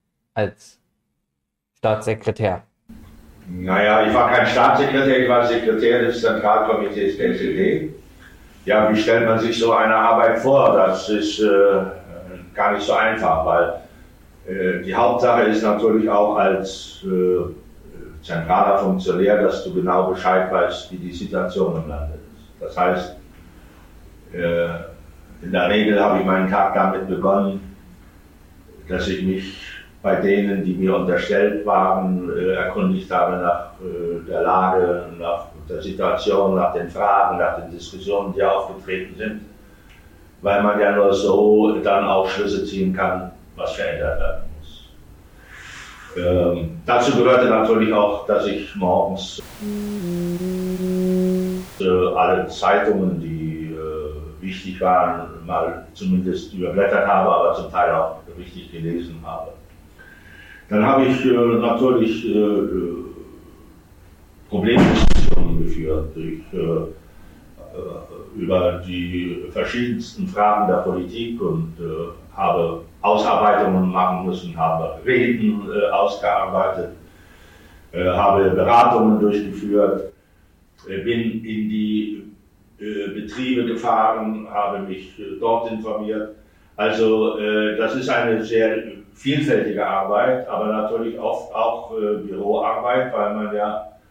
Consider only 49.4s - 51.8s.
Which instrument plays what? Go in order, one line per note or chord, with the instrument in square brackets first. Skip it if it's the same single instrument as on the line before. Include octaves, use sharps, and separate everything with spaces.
[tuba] G#3
F3
F#3
F#3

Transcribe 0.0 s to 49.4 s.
Als Staatssekretär? Naja, ich war kein Staatssekretär, ich war Sekretär des Zentralkomitees der SED. Ja, wie stellt man sich so eine Arbeit vor? Das ist äh, gar nicht so einfach, weil äh, die Hauptsache ist natürlich auch als äh, zentraler Funktionär, dass du genau Bescheid weißt, wie die Situation im Land ist. Das heißt, äh, in der Regel habe ich meinen Tag damit begonnen, dass ich mich bei denen, die mir unterstellt waren, äh, erkundigt habe nach äh, der Lage, nach der Situation, nach den Fragen, nach den Diskussionen, die aufgetreten sind, weil man ja nur so dann auch Schlüsse ziehen kann, was verändert werden muss. Ähm, dazu gehörte natürlich auch, dass ich morgens